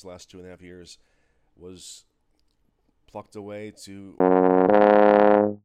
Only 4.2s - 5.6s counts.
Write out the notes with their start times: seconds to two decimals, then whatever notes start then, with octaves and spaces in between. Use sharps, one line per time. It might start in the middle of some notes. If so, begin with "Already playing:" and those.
Already playing: F#2
4.69 G#2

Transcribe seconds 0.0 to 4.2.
the last two and a half years, was plucked away to